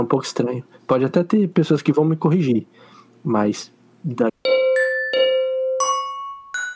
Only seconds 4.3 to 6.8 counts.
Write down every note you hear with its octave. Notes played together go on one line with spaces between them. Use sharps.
C5
A6
C5
C#6
F#6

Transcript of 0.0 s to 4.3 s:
um pouco estranho. Pode até ter pessoas que vão me corrigir, mas da